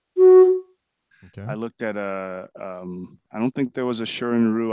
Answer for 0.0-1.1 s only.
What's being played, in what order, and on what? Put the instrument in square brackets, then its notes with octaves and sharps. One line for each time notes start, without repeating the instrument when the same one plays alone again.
[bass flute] F#4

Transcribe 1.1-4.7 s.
Okay. I looked at a. Um, I don't think there was a Shorin-ryu.